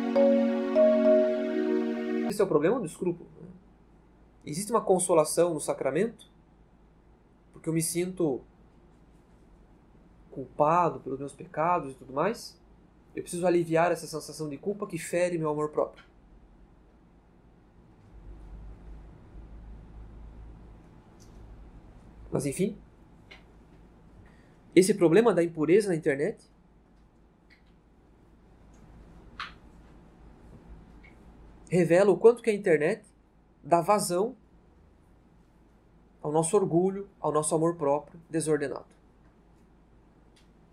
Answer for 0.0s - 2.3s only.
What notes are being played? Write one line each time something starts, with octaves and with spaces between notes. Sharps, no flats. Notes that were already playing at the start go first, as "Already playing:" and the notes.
Already playing: A#3 C#4 F#4
C#5
D#5
D#5
A#3 D#4 F#4